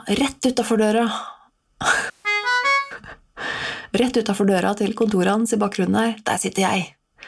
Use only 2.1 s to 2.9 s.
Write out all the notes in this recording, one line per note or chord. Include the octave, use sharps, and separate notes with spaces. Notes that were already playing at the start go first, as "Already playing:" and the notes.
G#4
B4
C#5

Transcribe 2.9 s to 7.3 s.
Rett utafor døra til kontoret hans i bakgrunnen der, der sitter jeg.